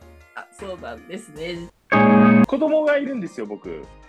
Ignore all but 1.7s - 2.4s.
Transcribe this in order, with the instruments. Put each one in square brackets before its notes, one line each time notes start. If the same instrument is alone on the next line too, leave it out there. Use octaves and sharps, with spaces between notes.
[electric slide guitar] A#2 G#3 D#4 G#4 C#5